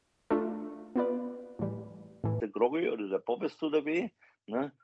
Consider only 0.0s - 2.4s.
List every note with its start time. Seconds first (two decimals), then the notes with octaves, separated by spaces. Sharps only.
0.30 A3 D4 F4
0.96 B3 F4 B4 D5
1.59 A2 E3 G3
2.24 A2 E3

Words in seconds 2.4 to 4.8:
du groggy oder der Bobbest tut weh. Ne?